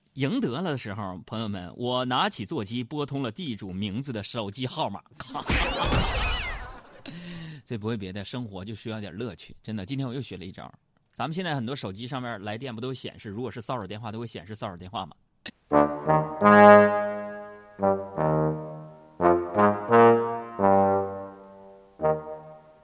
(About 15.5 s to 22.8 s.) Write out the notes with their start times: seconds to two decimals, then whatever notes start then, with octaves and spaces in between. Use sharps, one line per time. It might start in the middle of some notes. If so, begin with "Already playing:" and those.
15.72 D2 D3
16.06 D#2 D#3
16.41 G#2 G#3
17.81 G2 G3
18.17 D#2 D#3
19.21 F2 F3
19.55 G#2 G#3
19.90 A#2 A#3
20.60 G2 G3
22.00 D#2 D#3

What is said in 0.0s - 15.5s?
赢得了的时候，朋友们，我拿起座机拨通了地主名字的手机号码。这不会别的，生活就需要点乐趣，真的。今天我又学了一招。咱们现在很多手机上面来电不都显示，如果是骚扰电话，都会显示骚扰电话吗？